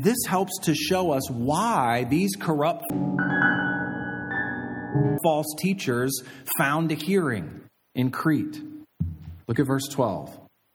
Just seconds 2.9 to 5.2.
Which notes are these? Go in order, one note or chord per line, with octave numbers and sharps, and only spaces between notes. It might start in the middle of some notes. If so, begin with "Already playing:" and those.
Already playing: F#1 F#2 D3
F#6
G#6
F#6
A6
G#6
D3 G#3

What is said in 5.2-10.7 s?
false teachers found a hearing in Crete. Look at verse 12.